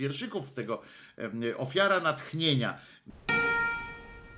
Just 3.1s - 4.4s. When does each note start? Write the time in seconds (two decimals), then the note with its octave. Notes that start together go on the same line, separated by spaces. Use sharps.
3.29 A#4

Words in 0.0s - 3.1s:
wierszyków tego, y, Ofiara Natchnienia.